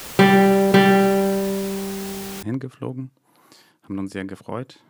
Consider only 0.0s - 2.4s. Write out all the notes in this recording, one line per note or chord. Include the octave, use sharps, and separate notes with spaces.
G3
G3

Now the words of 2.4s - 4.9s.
hingeflogen, haben uns sehr gefreut